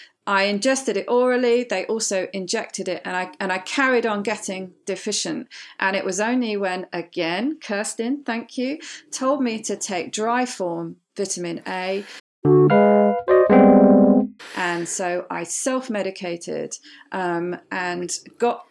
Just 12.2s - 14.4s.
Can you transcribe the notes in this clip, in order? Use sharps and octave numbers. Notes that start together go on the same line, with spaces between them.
D3 F#4
G#3 B4 F5 F6
F#4 C5 D5 D#5
G3 G#3 B3 C4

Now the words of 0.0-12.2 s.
I ingested it orally. They also injected it, and I and I carried on getting deficient. And it was only when again Kirsten, thank you, told me to take dry form vitamin A,